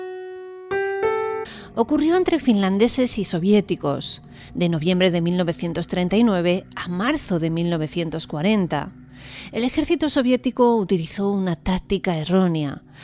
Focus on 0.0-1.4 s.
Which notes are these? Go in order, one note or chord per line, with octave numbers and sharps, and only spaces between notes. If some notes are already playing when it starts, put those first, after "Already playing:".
Already playing: F#4
G4
A4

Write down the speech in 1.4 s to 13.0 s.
Ocurrió entre finlandeses y soviéticos, de noviembre de 1939 a marzo de 1940. El ejército soviético utilizó una táctica errónea,